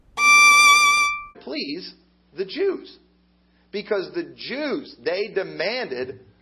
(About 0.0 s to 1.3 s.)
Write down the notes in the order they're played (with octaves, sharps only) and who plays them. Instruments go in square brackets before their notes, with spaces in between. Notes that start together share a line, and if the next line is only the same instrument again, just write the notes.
[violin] D6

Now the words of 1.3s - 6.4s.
please the Jews. Because the Jews, they demanded